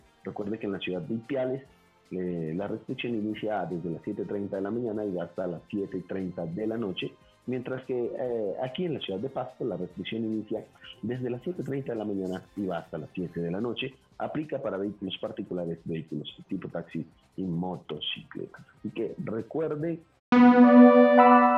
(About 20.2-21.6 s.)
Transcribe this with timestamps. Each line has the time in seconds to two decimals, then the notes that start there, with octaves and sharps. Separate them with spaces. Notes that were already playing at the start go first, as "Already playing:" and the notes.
20.32 B3
20.64 D5
21.18 F#5 B5 E6